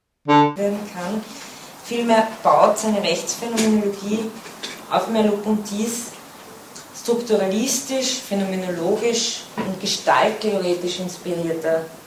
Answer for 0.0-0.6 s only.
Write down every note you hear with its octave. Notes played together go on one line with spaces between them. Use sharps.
D3